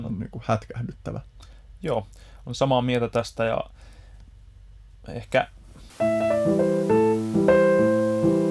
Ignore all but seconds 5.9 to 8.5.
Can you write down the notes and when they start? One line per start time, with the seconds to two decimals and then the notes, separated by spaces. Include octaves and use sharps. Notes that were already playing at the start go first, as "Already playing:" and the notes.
6.00 A2 E5
6.20 E5
6.30 D5
6.45 E3 G3
6.59 C5
6.89 A2 A4
7.34 E3 G3
7.48 C5
7.78 A2
8.23 E3 G3